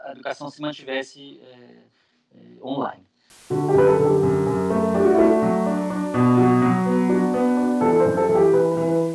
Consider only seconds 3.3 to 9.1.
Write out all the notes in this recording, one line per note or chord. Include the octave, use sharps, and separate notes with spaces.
D3 F#4
G4
F#2 B4
A4
D3
G4
F#2
F#2
A3
D4 G4
F#4
A3 E4
F#4
F#3
D4
D4
B2
F#3 F#4
F#3
B3
D4 F#4
B3
D4
E3 A4
C5
F#2
A4
E3
G4
E3 B4
B4
E3
B4